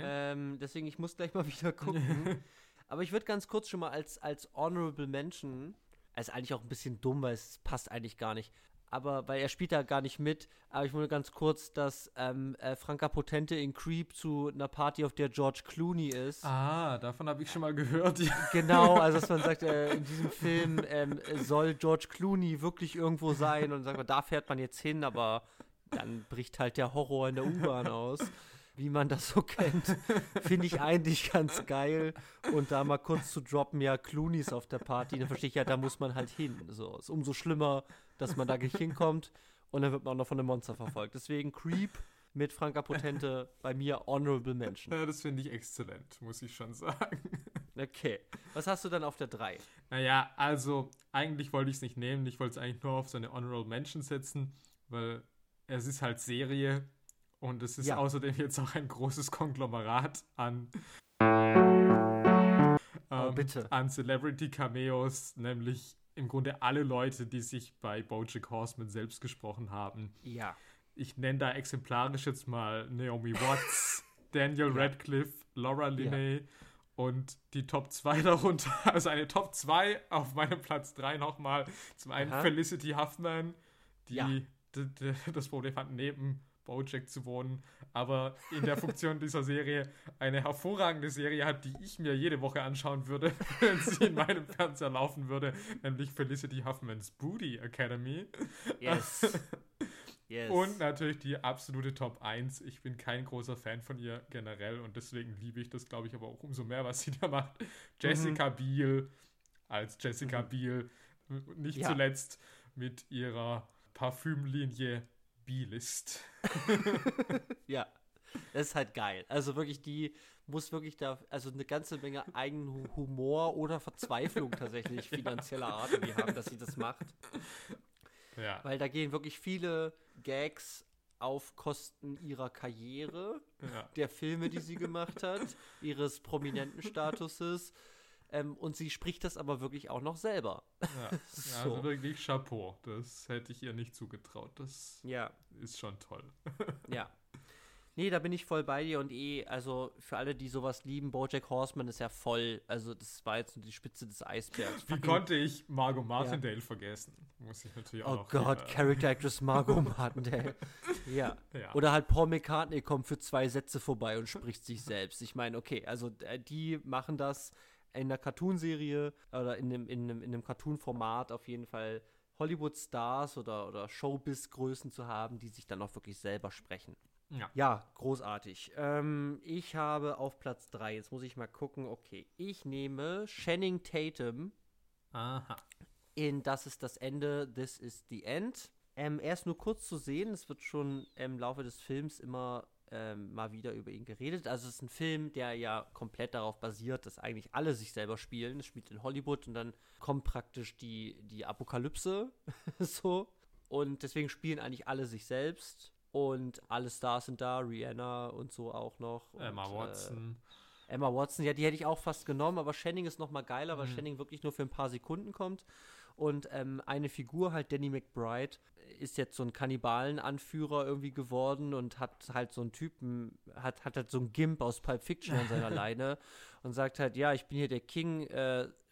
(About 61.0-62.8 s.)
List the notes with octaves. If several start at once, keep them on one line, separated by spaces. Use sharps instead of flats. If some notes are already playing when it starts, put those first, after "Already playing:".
A2
F#3 A3 F#4
A2
F#3 A3 F#4
D3